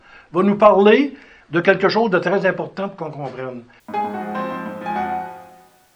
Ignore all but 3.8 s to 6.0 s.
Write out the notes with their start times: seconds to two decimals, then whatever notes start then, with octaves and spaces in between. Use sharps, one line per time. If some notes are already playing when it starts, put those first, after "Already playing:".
3.88 G#2
3.94 G#4 G#5
4.04 G#2
4.14 F#4 F#5
4.19 F3
4.35 F3 C4 C5
4.50 G#2
4.66 G#2
4.81 F3 G#5
4.96 F2 F#4 F#5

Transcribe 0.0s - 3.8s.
va nous parler de quelque chose de très important pour qu'on comprenne.